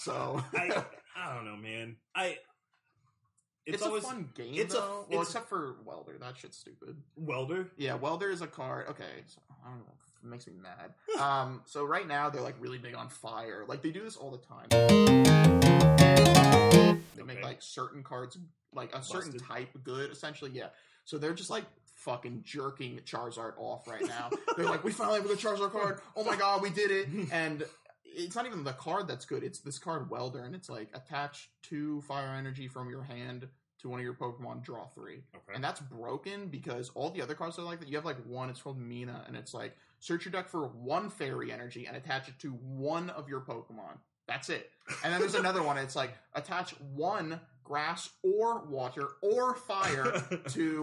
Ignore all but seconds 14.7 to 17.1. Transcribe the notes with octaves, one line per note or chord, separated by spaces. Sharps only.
A#2 A#4
G#3
C3
D#3 G#3
F2
C#3 F3
D#2
C#3 F#3
D#2 G#4
F4
C#3 G#3 F#4
G#4
G#2 A#4
F3 G#3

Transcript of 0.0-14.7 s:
So I, I don't know, man. I. it's, It's, always a fun game it's a- well, it's- except for Welder, that shit's stupid. welder. Yeah, Welder is a card. Okay, so, I don't know. It makes me mad. um, so right now they're like really big on fire. Like they do this all the time.